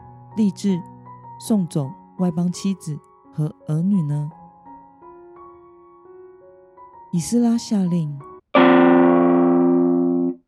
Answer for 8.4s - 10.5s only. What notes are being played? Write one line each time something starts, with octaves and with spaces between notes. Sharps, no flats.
F3 C4 D5